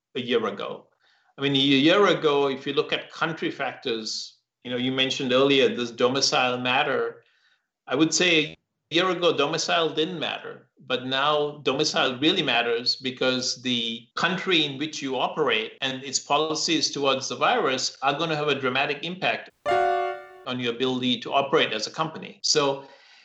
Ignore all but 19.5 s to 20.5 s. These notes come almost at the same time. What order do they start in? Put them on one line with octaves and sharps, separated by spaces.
D5 F5 F#4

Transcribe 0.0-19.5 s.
a year ago. I mean, a year ago, if you look at country factors, you know, you mentioned earlier, this domicile matter? I would say year ago, domicile didn't matter, but now domicile really matters because the country in which you operate and its policies towards the virus are going to have a dramatic impact